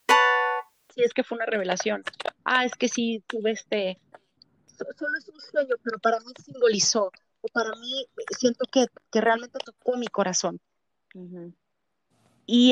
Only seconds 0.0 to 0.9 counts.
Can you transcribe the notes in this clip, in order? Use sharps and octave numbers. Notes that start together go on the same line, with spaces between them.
B4 C#5 F#5 A5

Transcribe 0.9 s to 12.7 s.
sí, es que fue una revelación. Ah, es que sí, tuve este... Solo es un sueño, pero para mí simbolizó, o para mí siento que, que realmente tocó mi corazón. Y